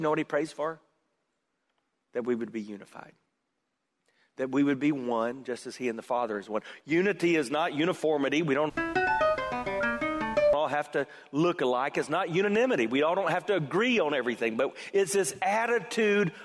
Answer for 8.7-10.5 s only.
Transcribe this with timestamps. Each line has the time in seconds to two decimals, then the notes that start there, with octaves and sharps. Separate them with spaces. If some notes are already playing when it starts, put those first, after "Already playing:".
8.77 E4
8.95 F#4
9.07 A5
9.21 D#5
9.38 C5
9.52 B3
9.66 G3
9.83 A#3
10.01 D#4
10.21 A3
10.37 D5